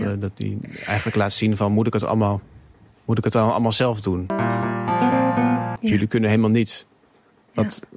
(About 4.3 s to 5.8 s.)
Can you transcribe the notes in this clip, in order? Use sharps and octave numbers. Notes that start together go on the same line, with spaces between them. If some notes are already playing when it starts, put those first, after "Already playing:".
Already playing: G3 E4
A#2
A#2
F3
B3
A#2 C4
A#2 B3